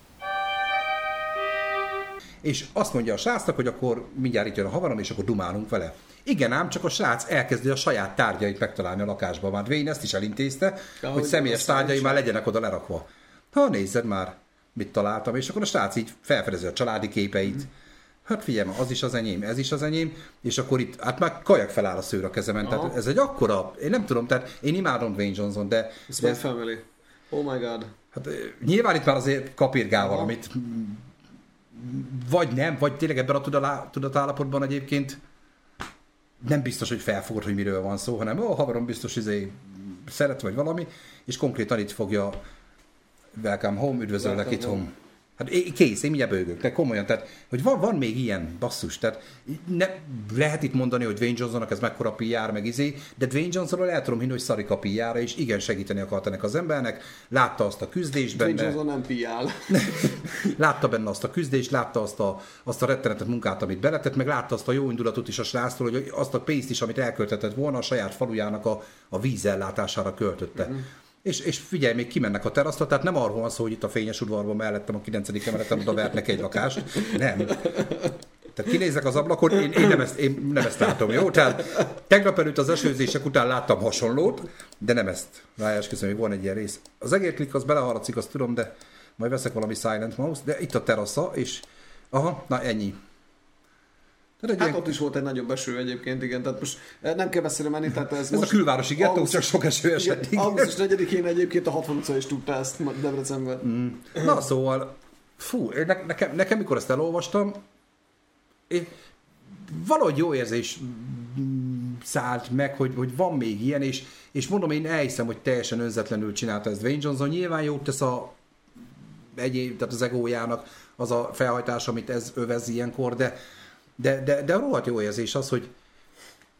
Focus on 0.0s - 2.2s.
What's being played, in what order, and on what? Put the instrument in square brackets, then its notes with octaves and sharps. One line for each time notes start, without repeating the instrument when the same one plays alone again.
[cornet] D5 [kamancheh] G5
[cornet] D#5
[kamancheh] G4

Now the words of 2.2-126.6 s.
és azt mondja a srácnak, hogy akkor mindjárt itt jön a havarom, és akkor dumálunk vele. Igen ám, csak a srác elkezdi a saját tárgyait megtalálni a lakásban. Már Dwayne ezt is elintézte, ja, hogy személyes tárgyai már legyenek oda lerakva. Ha nézzed már, mit találtam, és akkor a srác így felfedezi a családi képeit, mm hát figyelj, az is az enyém, ez is az enyém, és akkor itt, hát már kajak feláll a szőr a kezemen, Aha. tehát ez egy akkora, én nem tudom, tehát én imádom Dwayne Johnson, de... It's my family. Oh my god. Hát nyilván itt már azért kapirgál Aha. valamit, vagy nem, vagy tényleg ebben a tudatállapotban egyébként nem biztos, hogy felfogod, hogy miről van szó, hanem ó, havarom biztos izé szeret, vagy valami, és konkrétan itt fogja welcome home, üdvözöllek itthon. Hát kész, én mindjárt bőgök, de komolyan, tehát, hogy van, van még ilyen basszus, tehát ne, lehet itt mondani, hogy Dwayne Johnsonnak ez mekkora PR, meg izé, de Dwayne Johnsonról el tudom hinni, hogy szarik a pr és igen segíteni akart ennek az embernek, látta azt a küzdést benne. Dwayne Johnson nem PR. látta benne azt a küzdést, látta azt a, azt a rettenetet munkát, amit beletett, meg látta azt a jó indulatot is a sráctól, hogy azt a pénzt is, amit elköltetett volna, a saját falujának a, a vízellátására költötte. Uh-huh. És, és figyelj, még kimennek a teraszra, tehát nem arról van szó, hogy itt a fényes udvarban mellettem a 9. emeleten oda vernek egy lakást. Nem. Tehát kinézek az ablakon, én, én, nem ezt, én nem ezt látom, jó? Tehát tegnap előtt az esőzések után láttam hasonlót, de nem ezt. Rájás, köszönöm, hogy van egy ilyen rész. Az egérklik az beleharadszik, azt tudom, de majd veszek valami Silent Mouse, de itt a terasza, és aha, na ennyi. Tehát hát ilyen... ott is volt egy nagyobb eső egyébként, igen, tehát most eh, nem kell beszélni menni, tehát ez, ez most a külvárosi gettó, augusztus, csak sok eső esett. Igen, augusztus 4-én egyébként a 60 utca is tudta ezt Debrecenben. Mm. Na szóval, fú, ne, nekem, nekem mikor ezt elolvastam, én, valahogy jó érzés szállt meg, hogy, hogy van még ilyen, és, és mondom, én elhiszem, hogy teljesen önzetlenül csinálta ezt Dwayne Johnson. Nyilván jót tesz a egyéb, tehát az egójának az a felhajtás, amit ez övez ilyenkor, de, de, de, de rohadt jó érzés az, hogy